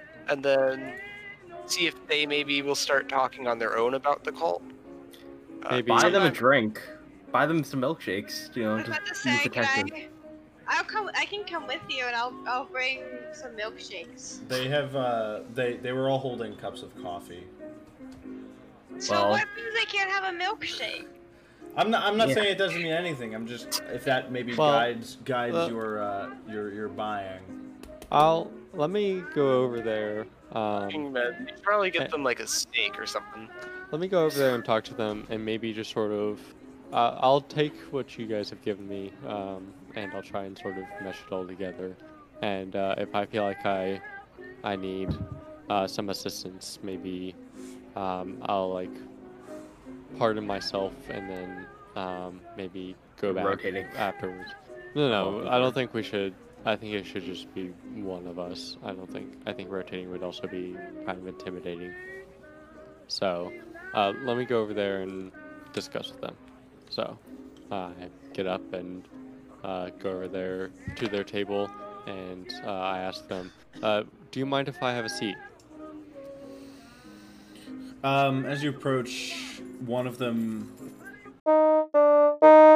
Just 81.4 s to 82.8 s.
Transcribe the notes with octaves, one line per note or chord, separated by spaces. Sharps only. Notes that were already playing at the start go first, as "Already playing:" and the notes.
D#4
D4
D#4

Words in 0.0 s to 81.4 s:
and then see if they maybe will start talking on their own about the cult. Uh, Maybe- Buy them a drink. Buy them some milkshakes. You I know, was about to say, use can I? I'll come. I can come with you, and I'll I'll bring some milkshakes. They have uh, they they were all holding cups of coffee. So Well- what means they can't have a milkshake? I'm not I'm not Yeah. saying it doesn't mean anything. I'm just if that maybe Well, guides guides uh, your uh, your your buying. I'll let me go over there. Um, you probably get them like a snake or something. let me go over there and talk to them, and maybe just sort of. Uh, I'll take what you guys have given me, um, and I'll try and sort of mesh it all together. And uh, if I feel like I, I need uh, some assistance, maybe um, I'll like pardon myself and then um, maybe go back Rotating. afterwards. No, no, Oh, I don't think we should. I think it should just be one of us. I don't think. I think rotating would also be kind of intimidating. So, uh, let me go over there and discuss with them. So, I get up and uh, go over there to their table, and uh, I ask them, uh, "Do you mind if I have a seat?" Um, as you approach, one of them,